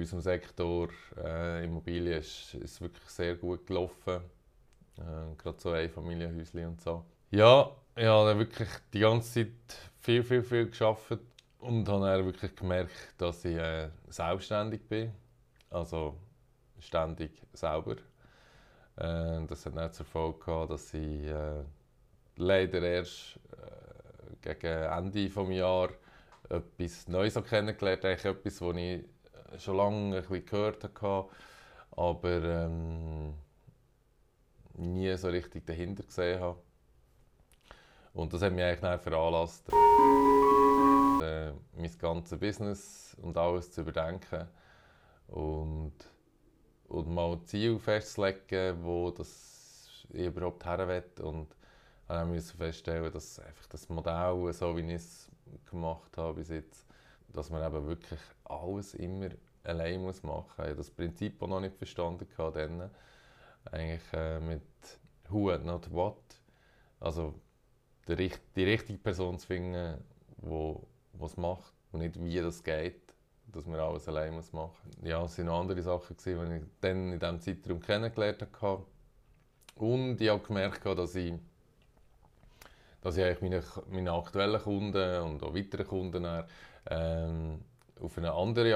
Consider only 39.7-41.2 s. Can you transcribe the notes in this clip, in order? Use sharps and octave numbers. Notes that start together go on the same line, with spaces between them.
G#4 A#5
C#4 B5
G#4 B5
C#6
C#4
B5
C#4 C#6
B5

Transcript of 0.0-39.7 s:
in unserem Sektor äh, Immobilien ist es wirklich sehr gut gelaufen. Äh, Gerade so Einfamilienhäuschen und so. Ja, ich habe wirklich die ganze Zeit viel, viel, viel geschafft und habe dann wirklich gemerkt, dass ich äh, selbstständig bin. Also ständig selber. Äh, das hat nicht zur Folge gehabt, dass ich äh, leider erst äh, gegen Ende des Jahres etwas Neues kennengelernt habe. Etwas, was ich schon lange ein bisschen gehört hatte, aber ähm, nie so richtig dahinter gesehen habe. Und das hat mich eigentlich veranlasst,